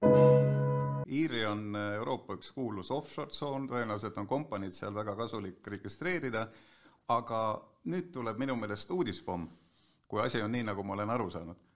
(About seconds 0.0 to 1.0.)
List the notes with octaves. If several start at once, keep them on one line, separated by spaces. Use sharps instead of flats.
C#3 G#3 B4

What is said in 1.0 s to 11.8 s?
Iiri on äh, Euroopa üks kuulus offshore tsoon, tõenäoliselt on kompaniid seal väga kasulik registreerida, aga nüüd tuleb minu meelest uudispomm, kui asi on nii, nagu ma olen aru saanud.